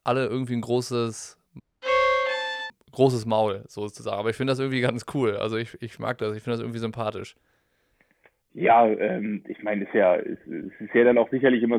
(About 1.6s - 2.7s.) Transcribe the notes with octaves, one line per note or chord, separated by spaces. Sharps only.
C5 C#5
A5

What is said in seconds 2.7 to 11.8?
großes Maul, sozusagen. Aber ich finde das irgendwie ganz cool. Also ich, ich mag das, ich finde das irgendwie sympathisch. Ja, ähm, ich meine, es ist ja, es, es ist ja dann auch sicherlich immer